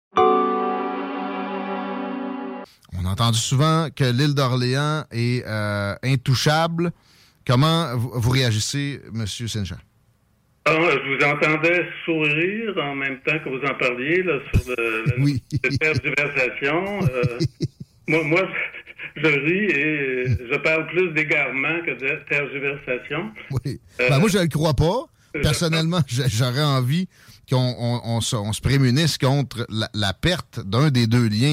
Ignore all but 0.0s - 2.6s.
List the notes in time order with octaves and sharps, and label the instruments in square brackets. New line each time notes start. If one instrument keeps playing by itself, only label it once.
[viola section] G3 B3 C#4 [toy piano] F#4 A4 C6 [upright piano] F#5 [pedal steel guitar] D6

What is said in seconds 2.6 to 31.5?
On a entendu souvent que l'île d'Orléans est intouchable. Comment vous, vous réagissez, M. Sénéchal? Ah, je vous entendais sourire en même temps que vous en parliez là, sur le, Oui. tergiversation. Euh, moi, moi, je ris et je parle plus d'égarement que de tergiversation. Oui. Euh, Ben, moi, je ne le crois pas. Personnellement, j'aurais envie qu'on on- on se, on se prémunisse contre la, la perte d'un des deux liens